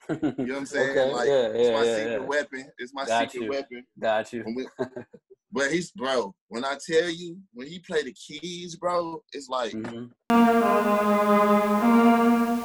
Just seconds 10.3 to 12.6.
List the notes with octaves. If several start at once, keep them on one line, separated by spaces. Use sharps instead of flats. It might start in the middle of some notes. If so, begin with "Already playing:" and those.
Already playing: A#3
G#3
A#3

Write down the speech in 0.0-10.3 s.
You know what I'm saying? Okay, Like yeah, it's yeah, my yeah, secret weapon. It's my Got secret you. weapon. Got you. We- but he's bro. When I tell you, when he play the keys, bro, it's like Mhm.